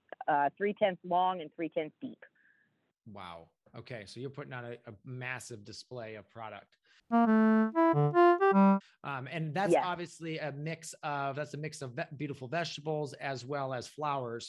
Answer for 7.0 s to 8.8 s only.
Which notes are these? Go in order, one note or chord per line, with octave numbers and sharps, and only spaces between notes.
A#3
A3
E4
D3
F4
G4
G3